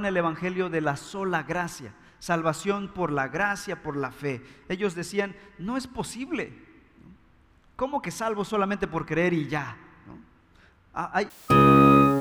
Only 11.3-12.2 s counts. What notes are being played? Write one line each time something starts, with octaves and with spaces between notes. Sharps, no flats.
C#2 C#3 D#6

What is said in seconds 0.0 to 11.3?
el Evangelio de la sola gracia, salvación por la gracia, por la fe. Ellos decían, no es posible. ¿Cómo que salvo solamente por creer y ya? Ah,